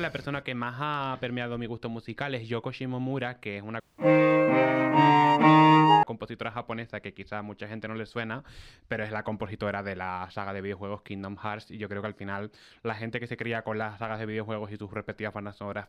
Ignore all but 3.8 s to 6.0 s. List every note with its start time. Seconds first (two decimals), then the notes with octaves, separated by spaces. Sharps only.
4.01 D#3 C5
4.47 C3 D#4
4.93 D3 A#5
5.40 D#3 A#5
5.86 G#4